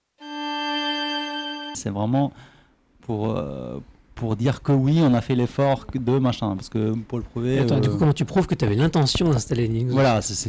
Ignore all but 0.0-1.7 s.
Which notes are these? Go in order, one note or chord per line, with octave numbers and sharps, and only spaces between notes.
D4 G6